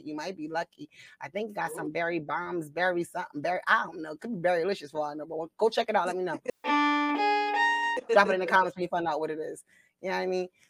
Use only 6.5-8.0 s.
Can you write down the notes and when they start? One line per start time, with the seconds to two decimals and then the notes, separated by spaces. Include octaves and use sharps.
6.65 D4
7.17 G#4
7.55 A#5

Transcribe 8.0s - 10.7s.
Drop it in the comments when you find out what it is. You know what I mean?